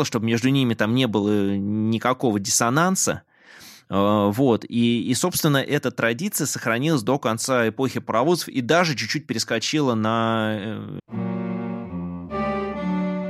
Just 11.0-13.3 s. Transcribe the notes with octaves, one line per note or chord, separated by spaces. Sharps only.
A#2 F#3
F2
D2 G#3 G4 D5
F#3 D4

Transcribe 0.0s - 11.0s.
чтобы между ними там не было никакого диссонанса. Э, Вот. И, и, собственно, эта традиция сохранилась до конца эпохи паровозов и даже чуть-чуть перескочила на э,